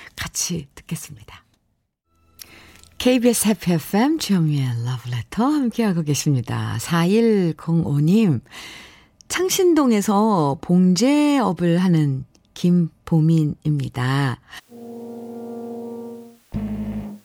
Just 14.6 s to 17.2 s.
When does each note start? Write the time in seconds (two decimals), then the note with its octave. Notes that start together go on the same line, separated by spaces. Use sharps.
14.70 G#2 B2 A#3
16.54 G#1 G#3 A3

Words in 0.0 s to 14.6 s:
같이 듣겠습니다. KBS 해피 FM 주현미의 러브레터 함께하고 계십니다. 4105님, 창신동에서 봉제업을 하는 김보민입니다.